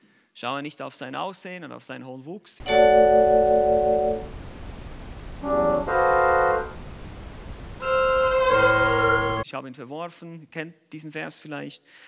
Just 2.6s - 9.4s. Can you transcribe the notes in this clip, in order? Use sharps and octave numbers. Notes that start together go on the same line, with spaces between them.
A3 F#4 A4 C#5 D5 F#5
E2 F#3 G3 C#4 D4
F#4 A4 B4 C5 D#5 F5
C5 E6 F6
A2 A#4 C#5 C6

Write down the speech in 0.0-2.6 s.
Schaue nicht auf sein Aussehen und auf seinen hohen Wuchs.